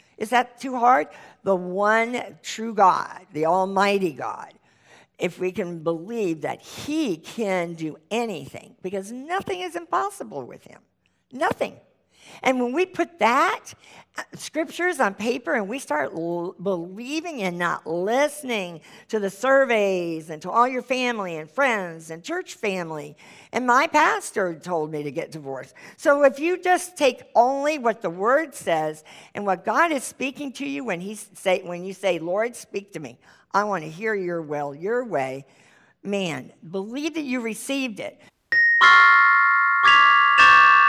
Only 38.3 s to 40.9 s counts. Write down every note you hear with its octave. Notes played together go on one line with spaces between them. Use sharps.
A#6
C6 C#6 E6 F6 A6 C7
C#6 D6 G#6 B6 F7
C#6 D6 G6 A6 E7 F7